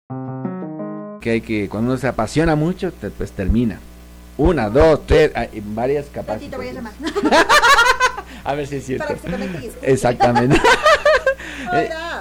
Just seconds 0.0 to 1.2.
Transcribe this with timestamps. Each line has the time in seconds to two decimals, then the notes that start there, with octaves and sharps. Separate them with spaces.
0.10 C3
0.28 C3
0.45 F#3
0.62 D#3
0.79 G#3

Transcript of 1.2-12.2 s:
que hay que, cuando uno se apasiona mucho, pues termina. Una, dos, tres, varias capacidades. A ver si es cierto. Exactamente. Eh,